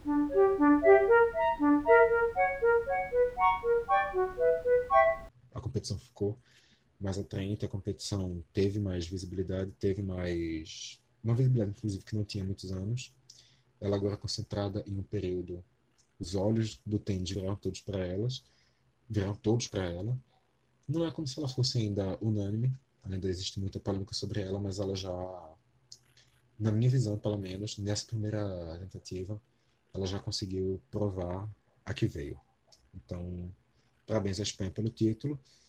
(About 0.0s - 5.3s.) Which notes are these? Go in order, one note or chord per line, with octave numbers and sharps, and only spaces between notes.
D4
G4 C#5
D4
G4 C#5 E5
A#4
E5 A#5
D4
A#4 E5 A#5
A#4
C#5 F#5
A#4
C#5 F#5
B4
F#5 A#5 C#6
A#4
D5 G5 C#6
F#4
B4 E5
B4
E5 G5 C#6